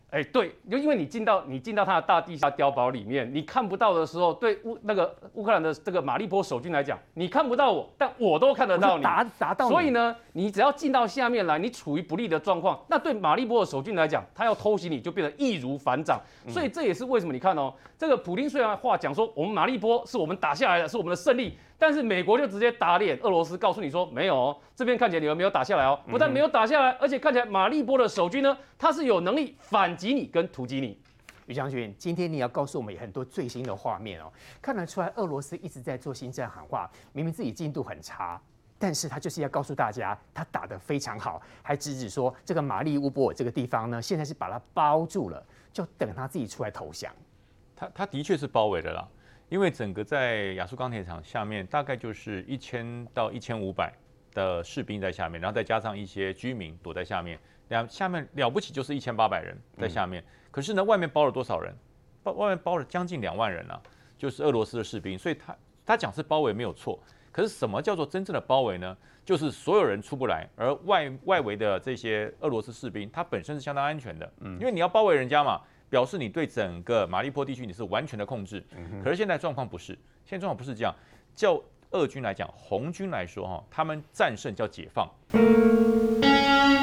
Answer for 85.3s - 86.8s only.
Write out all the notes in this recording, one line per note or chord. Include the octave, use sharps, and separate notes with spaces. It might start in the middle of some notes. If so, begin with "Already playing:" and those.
A3 A#3
C#4